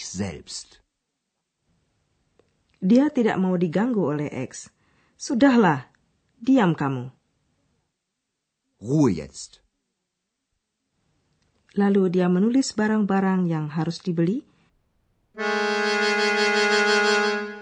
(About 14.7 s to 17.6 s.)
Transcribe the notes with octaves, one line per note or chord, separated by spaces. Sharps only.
G#3 A3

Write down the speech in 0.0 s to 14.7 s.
selbst. Dia tidak mau diganggu oleh X. Sudahlah, diam kamu. Ruhe jetzt. Lalu dia menulis barang-barang yang harus dibeli.